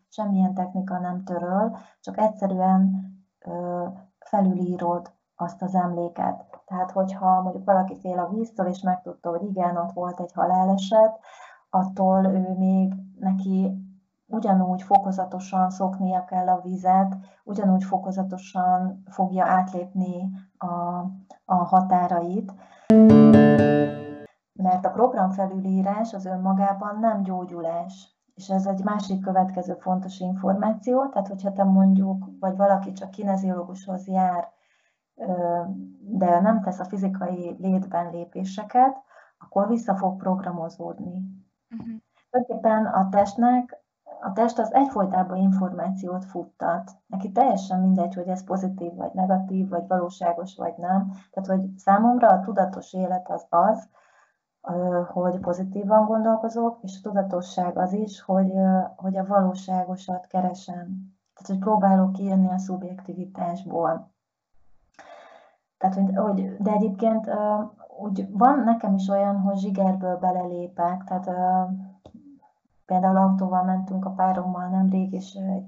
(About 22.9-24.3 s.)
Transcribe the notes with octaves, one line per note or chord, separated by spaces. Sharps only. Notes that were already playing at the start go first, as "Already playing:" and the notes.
Already playing: A3
D3
D3
D3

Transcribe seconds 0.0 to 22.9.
semmilyen technika nem töröl, csak egyszerűen felülírod azt az emléket. Tehát, hogyha mondjuk valaki fél a víztől, és megtudta, hogy igen, ott volt egy haláleset, attól ő még neki ugyanúgy fokozatosan szoknia kell a vizet, ugyanúgy fokozatosan fogja átlépni a, a határait,